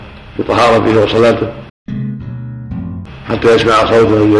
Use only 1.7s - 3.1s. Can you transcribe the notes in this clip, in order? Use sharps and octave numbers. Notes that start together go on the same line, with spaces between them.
C3 G#3 A#3 B3
D2 B2 F#3
A1 F#2 F3 C4